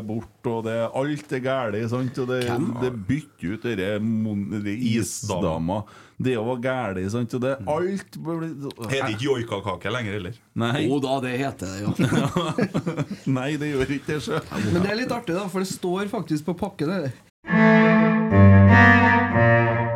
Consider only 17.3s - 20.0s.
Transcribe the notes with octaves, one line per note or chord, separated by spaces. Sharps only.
E3 A3
G2
A#3 B3
A#2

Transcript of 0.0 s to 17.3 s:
er borte, og det, alt er galt. sant? Og det, det bytter ut dette isdama. Det var gæli, sant? Og det alt blir Heter ikke joikakake lenger, heller. Nei. Jo da, det heter det, ja. Nei, det gjør ikke det sjøl. Men det er litt artig, da, for det står faktisk på pakken det